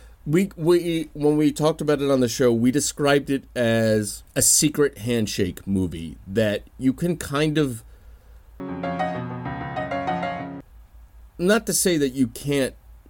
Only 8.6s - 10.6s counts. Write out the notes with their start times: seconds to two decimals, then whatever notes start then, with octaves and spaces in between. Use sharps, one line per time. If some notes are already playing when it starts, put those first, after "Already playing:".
Already playing: C#3 F#3
8.68 F2
8.83 F2 C#5 F5
8.99 F2 D#5 F#5
9.15 B2
9.30 B2
9.45 C#2
9.60 C#2
9.76 F#2 D#5 F#5
9.91 F#2 C#5 F5
10.07 F3 D#5 F#5
10.22 F3 C#5 F5
10.38 C#3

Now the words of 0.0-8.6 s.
we we when we talked about it on the show, we described it as a secret handshake movie that you can kind of